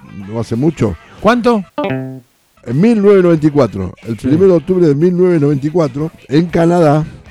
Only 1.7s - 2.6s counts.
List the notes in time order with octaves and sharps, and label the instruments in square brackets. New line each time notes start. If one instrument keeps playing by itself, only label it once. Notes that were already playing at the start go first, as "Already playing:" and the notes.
[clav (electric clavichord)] D4
G3
C3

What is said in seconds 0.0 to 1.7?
no hace mucho, ¿Cuánto?